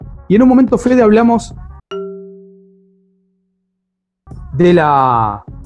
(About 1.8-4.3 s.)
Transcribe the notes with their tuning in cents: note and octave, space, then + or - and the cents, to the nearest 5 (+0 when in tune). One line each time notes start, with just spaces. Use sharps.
F#3 +0 G4 +0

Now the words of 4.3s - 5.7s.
de la